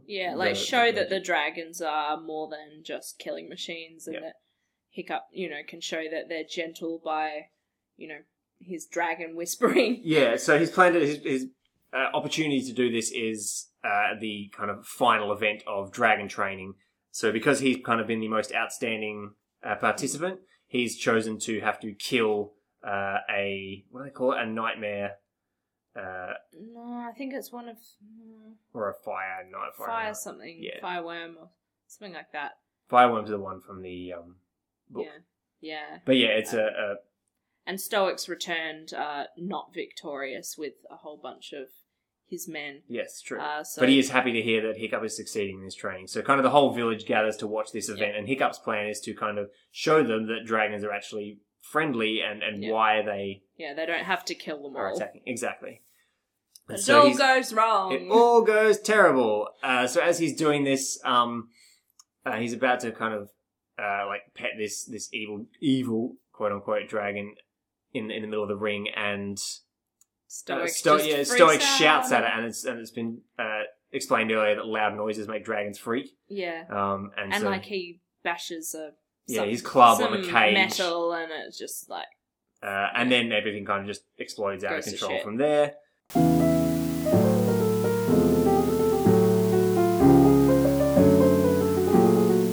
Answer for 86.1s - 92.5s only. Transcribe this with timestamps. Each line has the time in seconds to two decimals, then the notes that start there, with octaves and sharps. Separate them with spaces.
86.15 E2 C#3 E3 F5
86.40 E5
87.05 D#5
87.11 A2 F#3 A3 D5
87.24 C5
87.36 B4
87.48 A#4
87.60 A4
87.84 A#4
88.08 E2 C3 F3 G#3 A4
88.32 A4
88.45 G4
88.56 G#4
88.68 A4
88.79 A4
88.92 G4
89.05 A2 F#3 A3
89.52 F#4
89.76 F4
90.00 C#2 C#3 F3 G4
90.24 G#4
90.48 C5
90.65 C#5
90.80 D5
90.96 F#2 D3 F#3 A3 C#5
91.20 C5
91.44 B4
91.61 A4
91.76 F#4
91.87 G#4
91.92 A#2 F#3 A3 G4
92.04 G#4
92.16 G#4
92.29 F#4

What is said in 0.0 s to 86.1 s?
Yeah, like the- show the that the dragons are more than just killing machines, and Yep. that Hiccup, you know, can show that they're gentle by, you know, his dragon whispering. Yeah, so his plan, to, his, his uh, opportunity to do this is uh, the kind of final event of dragon training. So because he's kind of been the most outstanding uh, participant, he's chosen to have to kill uh, a what do they call it? A nightmare uh, No, I think it's one of mm, or a fire night fire. fire something, Yeah. fireworm or something like that. Fireworm's the one from the um, book. Yeah, yeah. But yeah, it's a, a And Stoics returned uh, not victorious with a whole bunch of his men. yes, true. Uh, so But he is happy to hear that Hiccup is succeeding in his training. So kind of the whole village gathers to watch this event, and Hiccup's plan is to kind of show them that dragons are actually friendly and, and Yeah. why they yeah, they don't have to kill them all. attacking. Exactly. And it so all goes wrong. it all goes terrible. Uh, so as he's doing this, um, uh, he's about to kind of uh, like pet this this evil evil quote unquote dragon in in the middle of the ring, and Stoic, uh, Sto- yeah, Stoic out. shouts at it, and it's and it's been uh, explained earlier that loud noises make dragons freak. Yeah, Um, and, and so, like he bashes a Yeah, some- his club on the cage. metal, and it's just like Uh, and then everything kind of just explodes out of control from there.